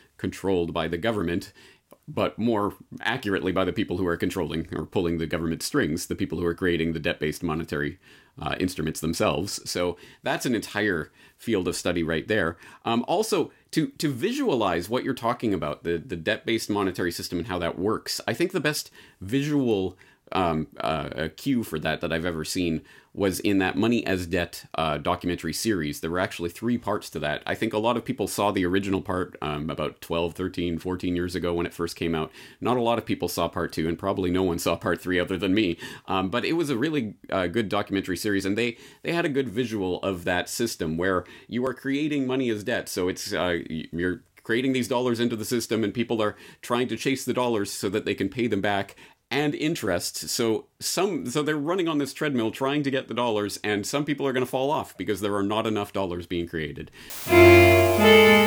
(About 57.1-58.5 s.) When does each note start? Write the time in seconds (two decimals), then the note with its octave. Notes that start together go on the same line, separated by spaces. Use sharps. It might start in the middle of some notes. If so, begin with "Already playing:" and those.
57.29 F#2 E4 F4
57.97 G#3 A4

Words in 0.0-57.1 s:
controlled by the government but more accurately by the people who are controlling or pulling the government strings, the people who are creating the debt based monetary uh, instruments themselves. So that's an entire field of study right there. Um, also, to, to visualize what you're talking about, the, the debt based monetary system and how that works, I think the best visual um, uh, a cue for that that I've ever seen was in that Money as Debt uh, documentary series. There were actually three parts to that. I think a lot of people saw the original part um, about 12, 13, 14 years ago when it first came out. Not a lot of people saw part two, and probably no one saw part three other than me. Um, but it was a really uh, good documentary series, and they, they had a good visual of that system where you are creating money as debt. So it's uh, you're creating these dollars into the system and people are trying to chase the dollars so that they can pay them back and interest. So some so they're running on this treadmill trying to get the dollars, and some people are going to fall off because there are not enough dollars being created.